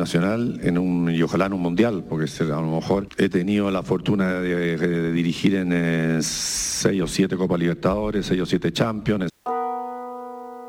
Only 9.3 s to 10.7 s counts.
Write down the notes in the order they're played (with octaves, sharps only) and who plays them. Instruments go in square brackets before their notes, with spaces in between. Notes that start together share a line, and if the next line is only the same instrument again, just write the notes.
[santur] B3 A#4 B4